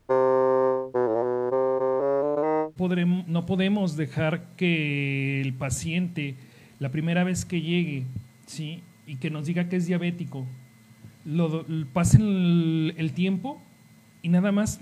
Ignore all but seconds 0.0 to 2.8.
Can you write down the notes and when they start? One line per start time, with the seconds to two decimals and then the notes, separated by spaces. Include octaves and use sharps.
0.10 C3
0.95 B2
1.08 A2
1.15 A#2
1.23 B2
1.51 C3
1.80 C3
2.01 C#3
2.22 D3
2.36 D3
2.43 D#3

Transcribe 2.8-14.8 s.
podremos, no podemos dejar que el paciente, la primera vez que llegue, ¿sí? y que nos diga que es diabético, lo, do- pase el, el tiempo y nada más